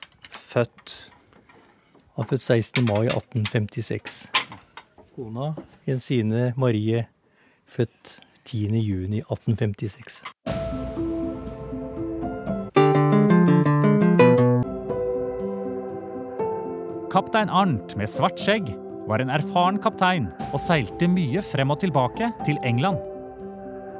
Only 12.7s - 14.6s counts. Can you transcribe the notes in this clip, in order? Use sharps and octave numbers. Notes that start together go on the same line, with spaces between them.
D3 G4
D3
G#3
F3
D3
D3
G#3
F3
B2 B4
B2